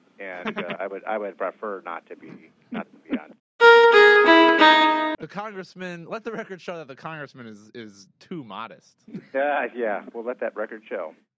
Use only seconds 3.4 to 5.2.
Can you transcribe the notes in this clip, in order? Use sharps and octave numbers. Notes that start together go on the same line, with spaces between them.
A#4
G#4
E4
D#4